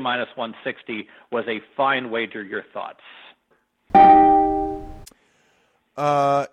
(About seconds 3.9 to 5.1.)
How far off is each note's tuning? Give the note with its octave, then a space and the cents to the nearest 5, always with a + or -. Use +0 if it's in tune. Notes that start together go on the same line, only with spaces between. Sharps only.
D#4 +0 G4 +10 G5 +0